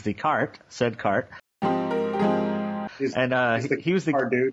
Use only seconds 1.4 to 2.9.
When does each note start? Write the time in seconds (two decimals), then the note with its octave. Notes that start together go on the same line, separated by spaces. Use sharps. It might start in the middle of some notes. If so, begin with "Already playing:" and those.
1.62 G#2 F3 G#3 C4 G4
1.91 A#4
2.13 G4
2.19 G#2 F3 G#3 C4 G#4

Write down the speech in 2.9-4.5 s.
He's, and, uh, he's the he, he was the, car dude.